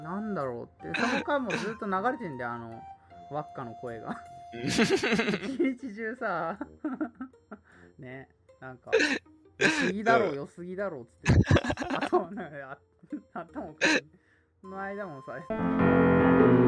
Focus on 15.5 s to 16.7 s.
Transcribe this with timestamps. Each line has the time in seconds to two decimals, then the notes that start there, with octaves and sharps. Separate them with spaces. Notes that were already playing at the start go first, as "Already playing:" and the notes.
Already playing: A3
15.59 F2
15.79 F1
15.98 C3
16.20 F2
16.39 B2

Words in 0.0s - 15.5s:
ななんだろうって。その間もずっと流れてんだよあの輪っかの声が。一日中さ。ねなんか良すぎだろう良すぎだろうっつって。頭のあ頭おかしい。その間もさ